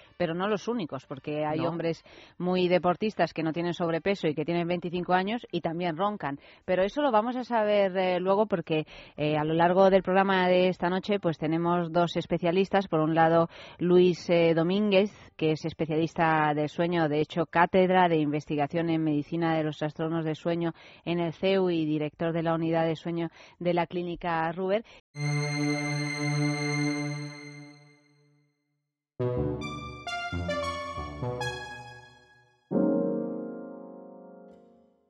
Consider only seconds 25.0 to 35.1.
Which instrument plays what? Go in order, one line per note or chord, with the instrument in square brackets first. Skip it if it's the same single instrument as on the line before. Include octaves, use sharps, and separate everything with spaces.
[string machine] D3 C7
[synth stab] B2
D2
D6
F5
F2
D5
C#6
D2
B2
G#5
[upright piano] D#3 F#3 G#3 A#3 C4 C#4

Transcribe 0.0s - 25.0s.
pero no los únicos, porque hay No. hombres muy deportistas que no tienen sobrepeso y que tienen 25 años y también roncan. Pero eso lo vamos a saber eh, luego porque a lo largo del programa de esta noche pues tenemos dos especialistas. Por un lado, Luis eh, Domínguez, que es especialista del sueño, de hecho, cátedra de investigación en medicina de los trastornos del sueño en el CEU y director de la unidad de sueño de la clínica Ruber.